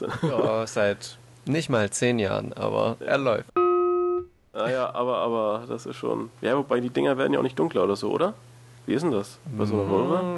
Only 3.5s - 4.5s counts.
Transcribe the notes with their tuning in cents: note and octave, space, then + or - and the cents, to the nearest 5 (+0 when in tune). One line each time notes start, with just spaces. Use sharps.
F4 +30 D#6 +35